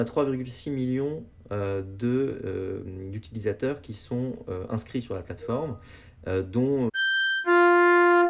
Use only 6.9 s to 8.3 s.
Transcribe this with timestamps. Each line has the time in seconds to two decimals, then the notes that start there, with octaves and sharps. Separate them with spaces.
6.94 G6
7.46 F4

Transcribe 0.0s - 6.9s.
3,6 millions d'utilisateurs qui sont inscrits sur la plateforme. Euh, dont